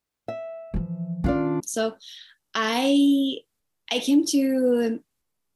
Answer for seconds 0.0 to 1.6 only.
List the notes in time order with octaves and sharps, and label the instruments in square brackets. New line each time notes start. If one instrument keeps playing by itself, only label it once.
[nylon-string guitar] E5
[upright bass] E3 F3
[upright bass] D#3 C#4 [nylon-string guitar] D4 F4 D5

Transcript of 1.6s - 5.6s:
So I I came to